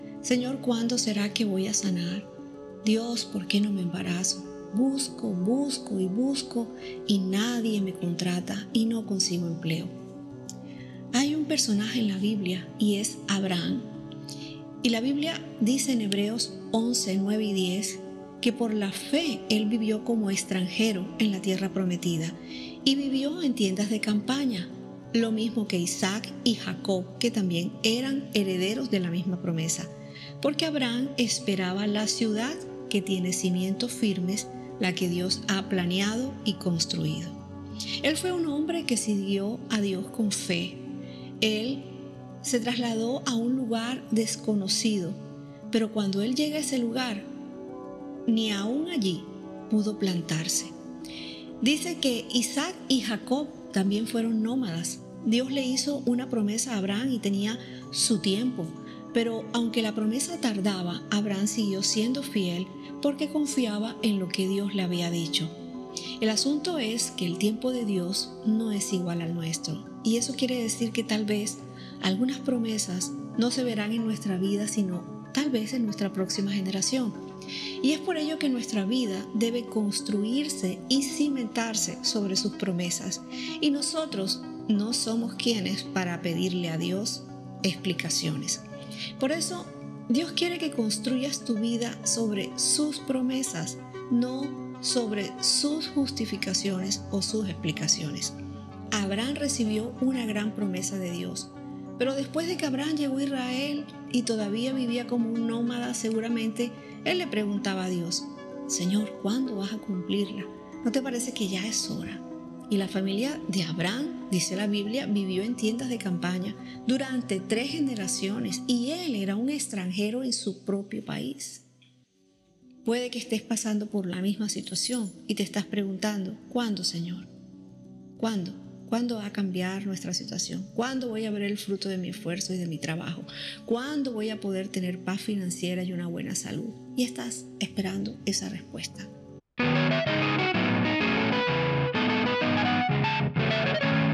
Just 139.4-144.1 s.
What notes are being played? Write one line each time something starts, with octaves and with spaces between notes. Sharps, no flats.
D#3 F#3 B3 B4
C#5
E5
C#3 E3 G#3 D#4 D#5
G#4
F#4
A2 F#3 B3 D#4 E4
D#4
E2 D#3 F#3 A3 C#4 G#4
A4
B4
E2 C#3 E3
A2 G#3 B3 D#4 A4
A4
B4
G#2 E3 B3 D#4 D#5
G#5
F#5
E2 C#3 G#3
A5
E2 C#3 F#3 A3
E5
C#5
D#5
D#3 A3 C#4 C#5